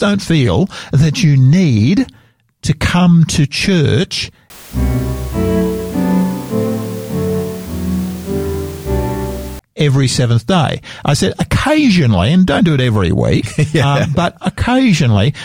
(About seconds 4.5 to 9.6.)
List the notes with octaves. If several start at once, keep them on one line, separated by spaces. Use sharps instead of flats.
C2 B2 G3
F#2 F#3 A3 E4
C3 F#3 B3 D4
A2 F#3 A3 C4
F#2 D3 F#3 A3
E2 B2 F#3
E2 D3 G3
C2 B2 G3 D4